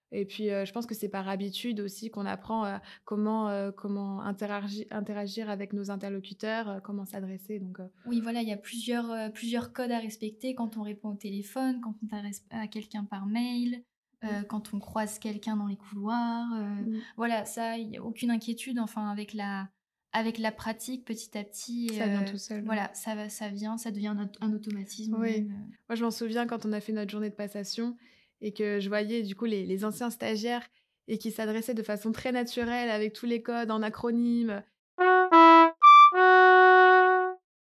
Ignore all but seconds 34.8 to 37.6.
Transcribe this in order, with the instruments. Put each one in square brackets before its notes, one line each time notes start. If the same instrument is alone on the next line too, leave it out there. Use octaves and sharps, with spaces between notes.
[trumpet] F#4
E4
D6
F#4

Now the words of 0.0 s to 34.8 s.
Et puis, euh, je pense que c'est par habitude aussi qu'on apprend euh, comment euh, comment interagir, interagir avec nos interlocuteurs, comment s'adresser. Donc oui, voilà, il y a plusieurs plusieurs codes à respecter quand on répond au téléphone, quand on s'adresse à quelqu'un par mail, quand on croise quelqu'un dans les couloirs. Voilà, ça, il y a aucune inquiétude. Enfin, avec la avec la pratique, petit à petit, ça vient tout seul. Voilà, ça va, ça vient, ça devient un, un automatisme. Oui. Moi, je m'en souviens quand on a fait notre journée de passation et que je voyais du coup les, les anciens stagiaires et qui s'adressaient de façon très naturelle avec tous les codes en acronyme